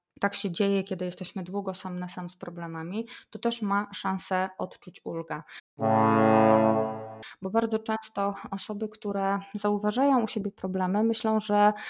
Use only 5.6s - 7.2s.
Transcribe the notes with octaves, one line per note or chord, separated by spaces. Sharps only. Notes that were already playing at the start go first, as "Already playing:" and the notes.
A2 C#3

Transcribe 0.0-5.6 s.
tak się dzieje, kiedy jesteśmy długo sam na sam z problemami, to też ma szansę odczuć ulgę.